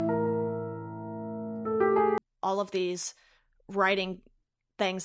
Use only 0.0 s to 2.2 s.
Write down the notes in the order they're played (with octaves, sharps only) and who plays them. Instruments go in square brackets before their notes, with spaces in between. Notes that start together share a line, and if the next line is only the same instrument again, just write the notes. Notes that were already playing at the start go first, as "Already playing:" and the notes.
Already playing: [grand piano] A2 E3 E5
A#4
A#4
A4
G4
G#4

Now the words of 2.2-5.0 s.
all of these writing things